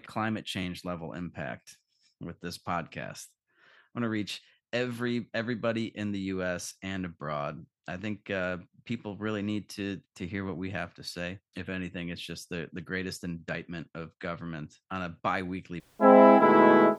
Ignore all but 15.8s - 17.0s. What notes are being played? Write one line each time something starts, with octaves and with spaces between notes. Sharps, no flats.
G#3 C4 E4
B2 D#3 G#3 A3 E4